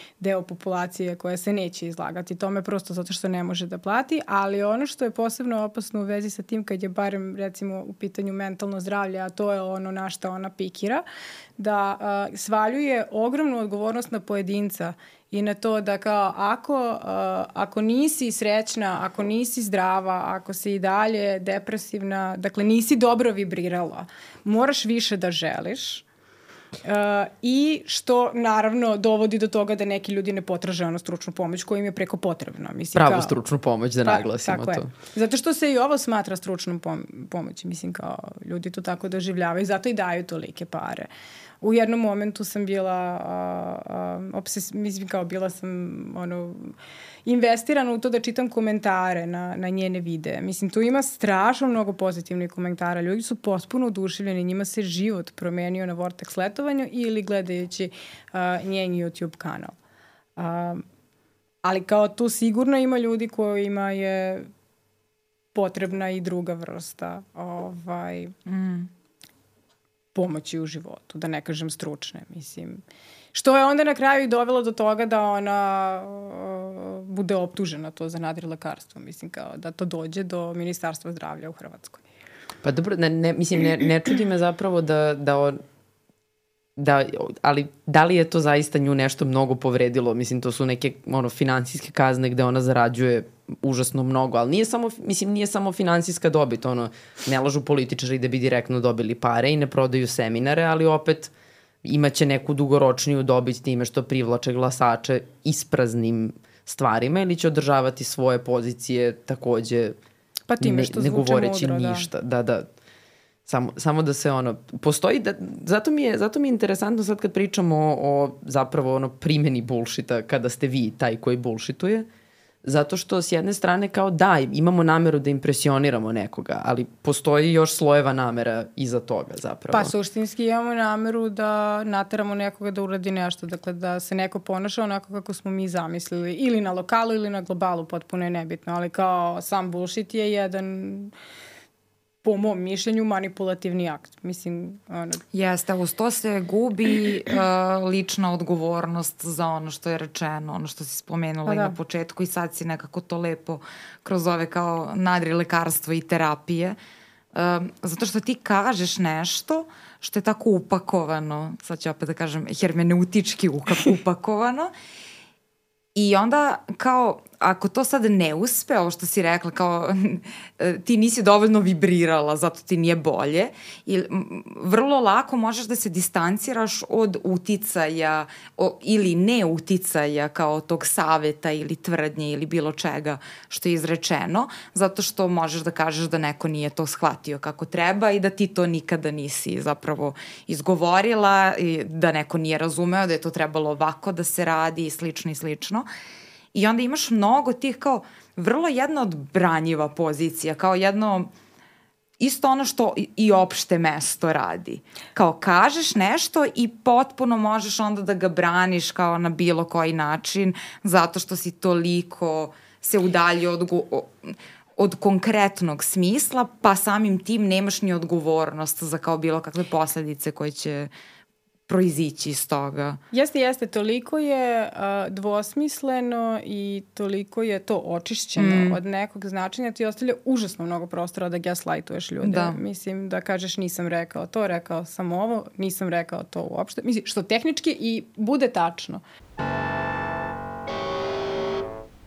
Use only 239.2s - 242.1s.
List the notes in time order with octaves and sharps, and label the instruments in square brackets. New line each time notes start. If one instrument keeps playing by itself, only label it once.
[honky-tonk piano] F#1 [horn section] G#2 E3 A5
[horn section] F#2 A2 [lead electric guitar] G4 C#5